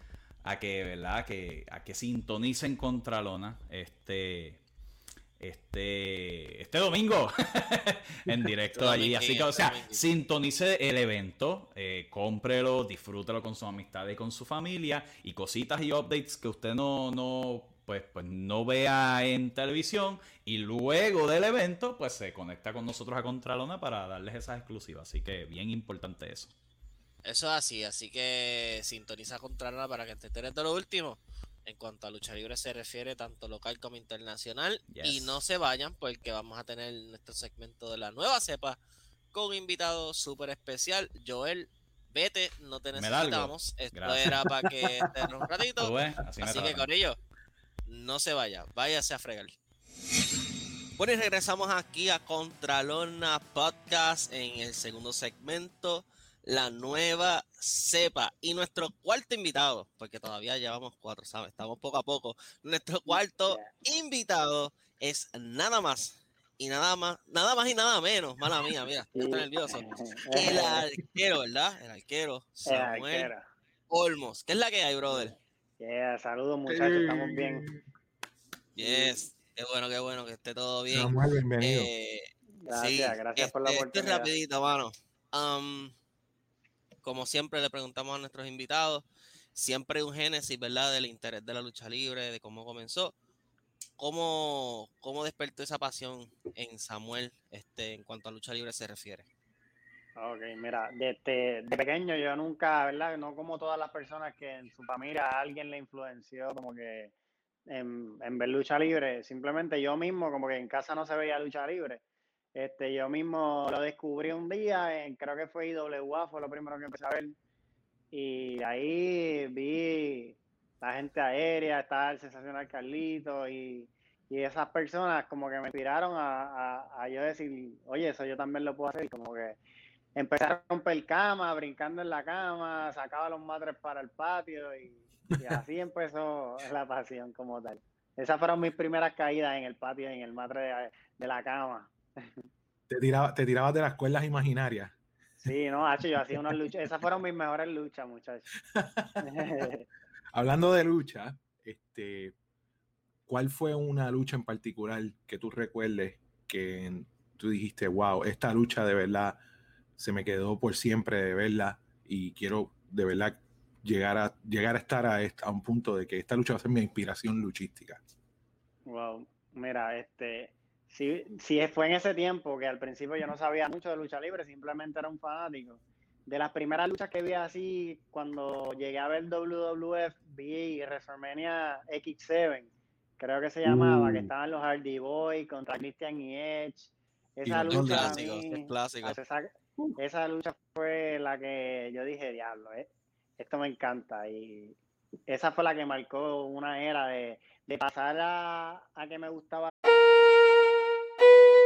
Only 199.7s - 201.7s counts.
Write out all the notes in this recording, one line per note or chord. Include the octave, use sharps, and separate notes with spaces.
A#4
B4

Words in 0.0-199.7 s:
a que, ¿verdad? Que, a que sintonicen Contralona este, este, este domingo en directo allí. Así que, o sea, sintonice el evento, eh, cómprelo, disfrútelo con sus amistades y con su familia y cositas y updates que usted no, no, pues, pues no vea en televisión y luego del evento, pues se conecta con nosotros a Contralona para darles esas exclusivas. Así que bien importante eso. Eso es así, así que sintoniza Contralona para que te enteres de lo último. En cuanto a lucha libre se refiere, tanto local como internacional. Yes. Y no se vayan, porque vamos a tener nuestro segmento de la nueva cepa con un invitado súper especial. Joel, vete, no te necesitamos. Esto Gracias. era para que estés un ratito. ¿Tú ves? Así que con ello, no se vaya, váyase a fregar. Bueno, y regresamos aquí a Contralona Podcast en el segundo segmento, la nueva cepa. Y nuestro cuarto invitado, porque todavía llevamos cuatro, ¿sabes? Estamos poco a poco. Nuestro cuarto invitado es nada más y nada más, nada más y nada menos, mala mía, mira, estoy nervioso. El arquero, ¿verdad? El arquero, El Samuel arquero. Olmos. ¿Qué es la que hay, brother? Yeah, saludos muchachos, estamos bien. Yes, qué bueno, qué bueno que esté todo bien. Samuel, bienvenido. Eh, Gracias, sí, gracias por la este- esto es oportunidad. rapidito, mano. Um, como siempre le preguntamos a nuestros invitados, siempre un génesis, ¿verdad? Del interés de la lucha libre, de cómo comenzó. ¿Cómo, cómo despertó esa pasión en Samuel este, en cuanto a lucha libre se refiere? Ok, mira, desde de pequeño yo nunca, ¿verdad? No como todas las personas que en su familia alguien le influenció como que en, en, ver lucha libre. Simplemente yo mismo, como que en casa no se veía lucha libre. Este, yo mismo lo descubrí un día, creo que fue IWA, fue lo primero que empecé a ver. Y ahí vi la gente aérea, estaba el sensacional Carlito y, y esas personas como que me inspiraron a, a, a, yo decir, oye, eso yo también lo puedo hacer. Como que empecé a romper cama, brincando en la cama, sacaba los matres para el patio y, así empezó la pasión como tal. Esas fueron mis primeras caídas en el patio, en el matre de la cama. Te, tiraba, te tirabas de las cuerdas imaginarias. Sí, no, Hacho, yo hacía unas luchas. Esas fueron mis mejores luchas, muchachos. Hablando de lucha, este, ¿cuál fue una lucha en particular que tú recuerdes que tú dijiste, wow, esta lucha de verdad se me quedó por siempre de verla y quiero de verdad llegar a, llegar a estar a, a un punto de que esta lucha va a ser mi inspiración luchística? Wow, mira, este, sí, sí fue en ese tiempo que al principio yo no sabía mucho de lucha libre, simplemente era un fanático. De las primeras luchas que vi así, cuando llegué a ver WWF, vi WrestleMania X7, creo que se llamaba, que estaban los Hardy Boys contra Christian y Edge. Esa y lucha, clásico, mí, clásico. Esa, esa, lucha fue la que yo dije, diablo, eh, esto me encanta. Y esa fue la que marcó una era de, de pasar a, a, que me gustaba